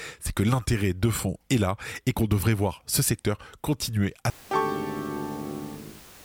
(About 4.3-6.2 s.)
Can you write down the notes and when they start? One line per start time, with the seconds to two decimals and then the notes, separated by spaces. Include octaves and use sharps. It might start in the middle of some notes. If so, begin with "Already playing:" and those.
4.51 G#1 D2 G4 A4 C#6